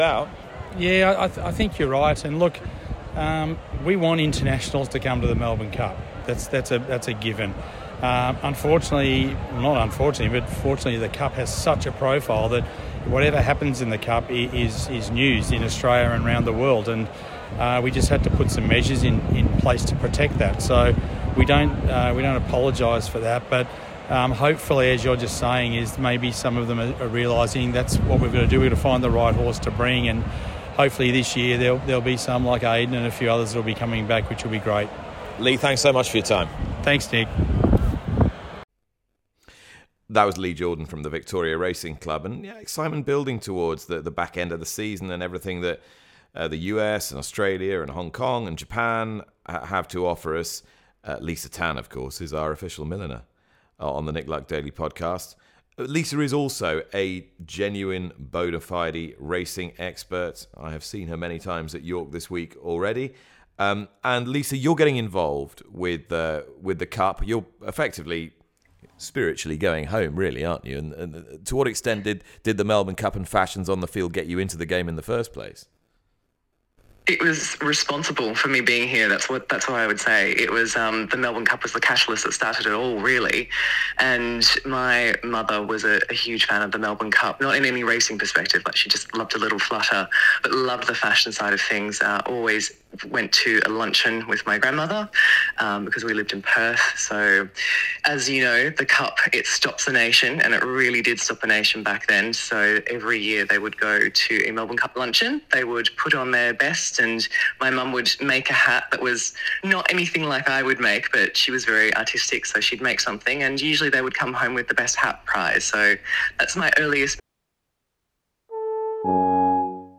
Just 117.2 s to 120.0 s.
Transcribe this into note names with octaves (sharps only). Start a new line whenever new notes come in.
A4
F#2 G#5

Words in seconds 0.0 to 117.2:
out. Yeah, I, th- I think you're right. And look, um, we want internationals to come to the Melbourne Cup. That's that's a that's a given. Um, unfortunately, not unfortunately, but fortunately, the Cup has such a profile that whatever happens in the Cup is is news in Australia and around the world. And uh, we just had to put some measures in, in place to protect that. So we don't uh, we don't apologise for that, but. Um, hopefully, as you're just saying, is maybe some of them are, are realising that's what we've got to do. We've got to find the right horse to bring, and hopefully this year there'll, there'll be some like Aidan and a few others that will be coming back, which will be great. Leigh, thanks so much for your time. Thanks, Nick. That was Leigh Jordon from the Victoria Racing Club, and yeah, excitement building towards the, the back end of the season and everything that uh, the US and Australia and Hong Kong and Japan have to offer us. Uh, Lisa Tan, of course, is our official milliner on the Nick Luck Daily podcast. Uh, Lisa is also a genuine bona fide racing expert. I have seen her many times at York this week already. Um, and Lisa, you're getting involved with uh, with the cup. You're effectively spiritually going home, really, aren't you? And, and uh, to what extent did did the Melbourne Cup and fashions on the field get you into the game in the first place? It was responsible for me being here. That's what that's what I would say. It was um, the Melbourne Cup was the catalyst that started it all, really. And my mother was a, a, huge fan of the Melbourne Cup, not in any racing perspective, like she just loved a little flutter, but loved the fashion side of things. Uh, always went to a luncheon with my grandmother um, because we lived in Perth. So, as you know, the Cup it stops a nation, and it really did stop a nation back then. So every year they would go to a Melbourne Cup luncheon. They would put on their best and my mum would make a hat that was not anything like I would make, but she was very artistic, so she'd make something, and usually they would come home with the best hat prize. So that's my earliest